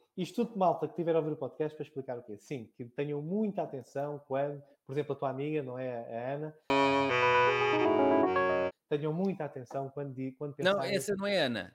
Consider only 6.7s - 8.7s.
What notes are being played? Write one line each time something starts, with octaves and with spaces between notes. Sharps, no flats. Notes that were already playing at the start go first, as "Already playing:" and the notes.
Already playing: C#3 E5
B2 B4
B4
B4
G#4
G#4
D#4
B2
F#4
A2 E4
C#4
E4
F#2 F#4
C#5
D#5